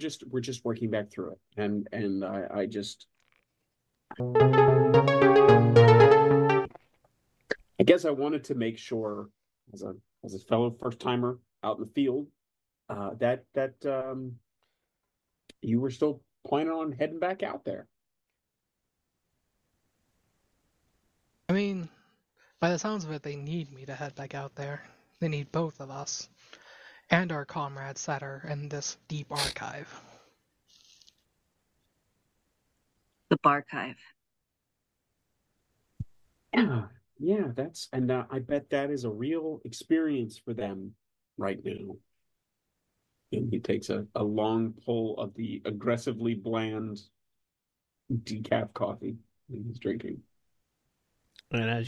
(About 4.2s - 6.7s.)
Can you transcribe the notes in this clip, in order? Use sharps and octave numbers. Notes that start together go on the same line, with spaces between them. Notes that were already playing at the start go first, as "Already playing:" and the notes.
Already playing: B2
A4
C3 G#4
A4
G#4
C3
C#3 A#4
C#5
C#3 G4
G#4
A#2 G#4
A#2 A#4
A4
C#3 G#4
A4
C#3
G4